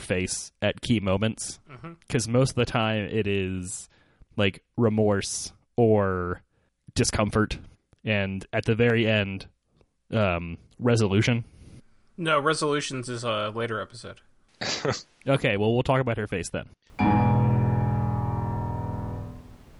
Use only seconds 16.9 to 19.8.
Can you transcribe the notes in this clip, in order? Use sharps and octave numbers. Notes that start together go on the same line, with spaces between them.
E1 G#2 B2 F#5 G#5 D7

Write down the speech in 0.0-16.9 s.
face at key moments because most of the time it is like remorse or discomfort, and at the very end, um, resolution. No, resolutions is a later episode. Okay, well, we'll talk about her face then.